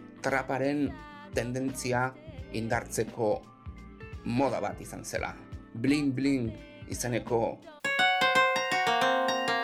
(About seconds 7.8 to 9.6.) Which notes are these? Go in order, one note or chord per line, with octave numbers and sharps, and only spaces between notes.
C#5
F#5
C5
C5
A#5
F#4
A#3
C4
A#5
A#3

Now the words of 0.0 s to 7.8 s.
traparen tendentzia indartzeko moda bat izan zela. Bling bling izeneko